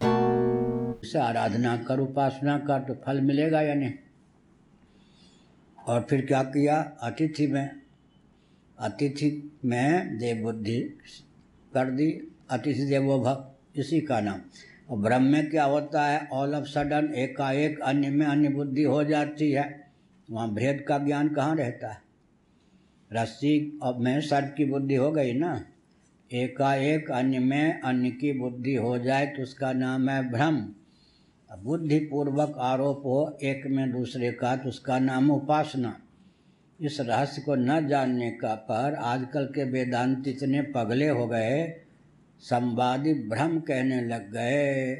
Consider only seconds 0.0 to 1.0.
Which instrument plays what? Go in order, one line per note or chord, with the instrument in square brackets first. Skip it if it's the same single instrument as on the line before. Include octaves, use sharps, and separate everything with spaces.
[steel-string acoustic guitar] B2 A3 A#3 F#4 C#5 A5